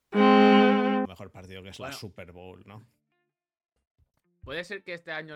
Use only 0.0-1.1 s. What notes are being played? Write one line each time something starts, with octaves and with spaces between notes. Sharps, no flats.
G#3 C4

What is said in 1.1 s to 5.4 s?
mejor partido, que es la. Super Bowl, ¿no? Puede ser que este año